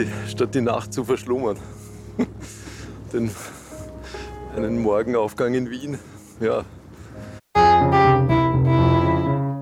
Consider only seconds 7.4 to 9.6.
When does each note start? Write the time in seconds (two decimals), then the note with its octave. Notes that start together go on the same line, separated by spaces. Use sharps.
7.55 F2 G#4
7.81 C#3
7.92 G4
8.05 F1
8.29 F1 E4
8.54 F1
8.67 E4
8.78 F2
9.03 C#3
9.26 C#3